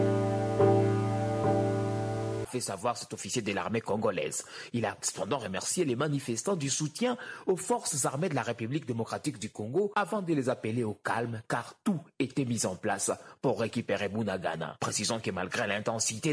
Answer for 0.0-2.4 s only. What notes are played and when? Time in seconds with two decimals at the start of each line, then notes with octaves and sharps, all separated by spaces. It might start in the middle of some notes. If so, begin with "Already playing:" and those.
Already playing: A2 G3 D4 G4
0.59 A2 G3 D4 G4
1.44 A2 G3 D4 G4